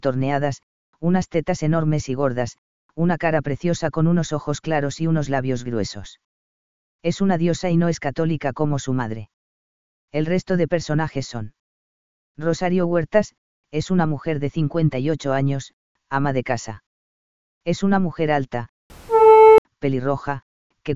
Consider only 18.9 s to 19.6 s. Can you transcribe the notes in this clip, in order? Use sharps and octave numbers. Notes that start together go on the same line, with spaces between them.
A4